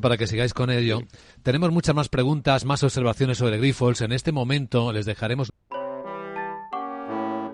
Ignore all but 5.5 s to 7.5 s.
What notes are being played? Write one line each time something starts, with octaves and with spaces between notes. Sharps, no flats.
C3 C#5 B5
E3 G3
A5 A6
A#3 C#4 G4 F#5 C#6 D6
A2